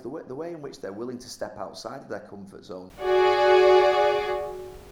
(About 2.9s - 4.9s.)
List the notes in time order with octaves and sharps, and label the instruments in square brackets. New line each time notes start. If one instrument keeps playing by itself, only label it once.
[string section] F#4 G#4 D5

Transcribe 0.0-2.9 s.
The way, the way in which they're willing to step outside of their comfort zone